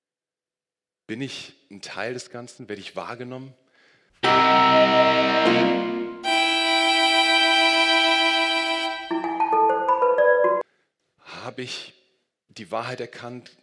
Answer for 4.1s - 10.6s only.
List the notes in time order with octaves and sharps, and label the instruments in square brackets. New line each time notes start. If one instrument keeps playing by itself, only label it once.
[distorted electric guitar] C2 [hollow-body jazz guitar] G4 [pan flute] D#5 [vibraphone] F#5 A#5 E6
[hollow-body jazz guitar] A#3 F4
[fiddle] E4 G5
[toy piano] E4
G#5
A5
A4
C5
B5
B4
D5
F#4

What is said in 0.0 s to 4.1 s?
Bin ich ein Teil des Ganzen? Werde ich wahrgenommen?